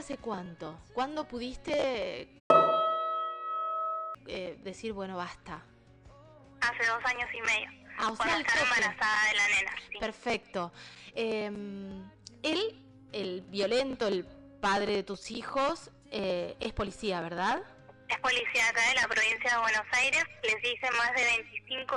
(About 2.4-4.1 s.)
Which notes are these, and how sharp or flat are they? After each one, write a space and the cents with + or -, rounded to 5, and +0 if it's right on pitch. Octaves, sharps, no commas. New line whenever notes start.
E5 -40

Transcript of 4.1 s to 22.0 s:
eh, decir, bueno, basta? Hace dos años y medio. Ah, cuando estaba embarazada de la nena. Perfecto. Eh, él, el violento, el padre de tus hijos, eh, es policía, ¿verdad? Es policía acá de la provincia de Buenos Aires. Les hice más de 25